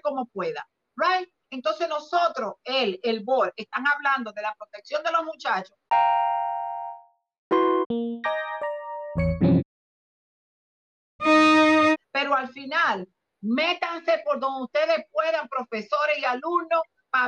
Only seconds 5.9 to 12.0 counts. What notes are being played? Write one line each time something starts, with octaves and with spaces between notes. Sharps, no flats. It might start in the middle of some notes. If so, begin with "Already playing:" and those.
F5 G5 A#5
E4 F#4 B4 C6
A#3
D#5 G#5 A#5 D6 G6 A#6
D5 A#5
G#1 E2 C#5 C#7
G2 C3 E3 F3 C4 C#4
D#4 D#5